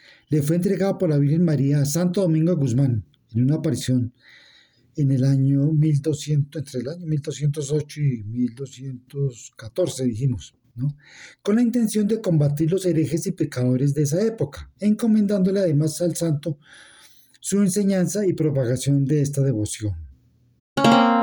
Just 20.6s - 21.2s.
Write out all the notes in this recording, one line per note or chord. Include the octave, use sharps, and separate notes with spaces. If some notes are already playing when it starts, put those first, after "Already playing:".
C#4
A#3
C4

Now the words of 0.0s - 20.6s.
le fue entregado por la Virgen María a Santo Domingo Guzmán en una aparición en el año 1200, entre el año 1208 y 1214, dijimos, ¿no? con la intención de combatir los herejes y pecadores de esa época, encomendándole además al santo su enseñanza y propagación de esta devoción.